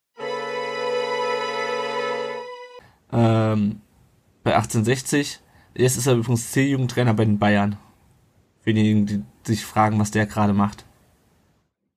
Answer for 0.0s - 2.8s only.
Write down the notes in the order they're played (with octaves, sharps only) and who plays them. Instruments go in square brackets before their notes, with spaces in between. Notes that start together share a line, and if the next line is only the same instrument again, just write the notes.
[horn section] C#3 A#3 A4 [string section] B4 B5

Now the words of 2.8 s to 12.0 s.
ähm, bei 1860. Jetzt ist er übrigens C-Jugendtrainer bei den Bayern. Für diejenigen, die sich fragen, was der gerade macht.